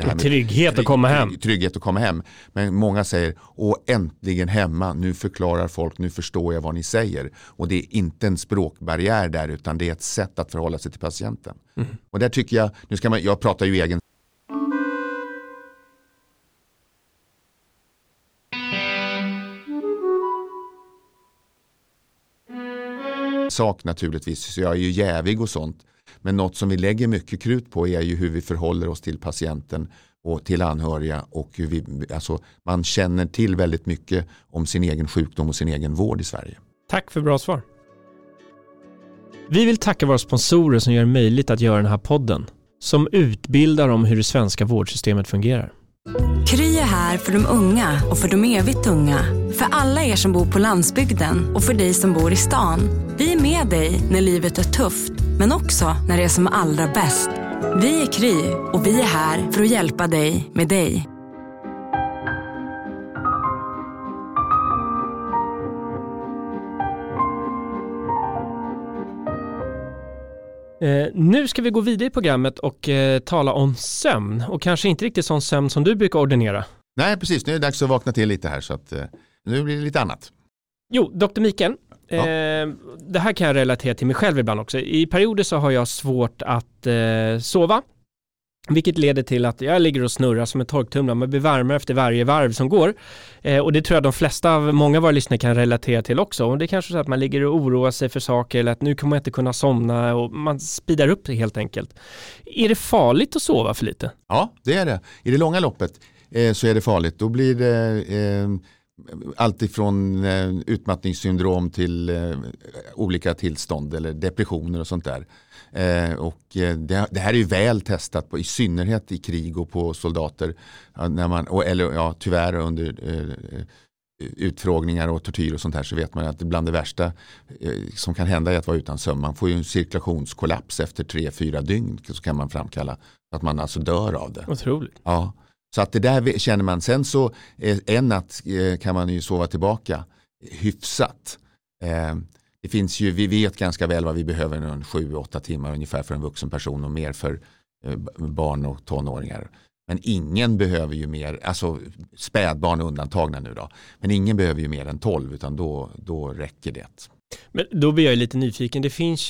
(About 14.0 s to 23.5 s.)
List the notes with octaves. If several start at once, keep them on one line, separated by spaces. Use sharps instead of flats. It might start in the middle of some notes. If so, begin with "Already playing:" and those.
A3 C#4 D4
B4 C5
B3
G3
D4
G#4
F#4
B5
B3
C#4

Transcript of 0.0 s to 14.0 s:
här trygghet trygg, att komma hem. Trygghet att komma hem. Men många säger, åh äntligen hemma, nu förklarar folk, nu förstår jag vad ni säger. Och det är inte en språkbarriär där utan det är ett sätt att förhålla sig till patienten. Mm. Och där tycker jag, nu ska man, jag pratar ju egen